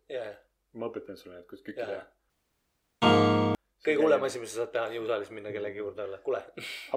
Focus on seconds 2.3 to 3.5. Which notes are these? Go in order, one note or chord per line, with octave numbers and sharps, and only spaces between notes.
G#2 F3 A#3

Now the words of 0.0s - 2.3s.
ja, ja ma õpetan sulle nüüd, kuidas Jaa. teha.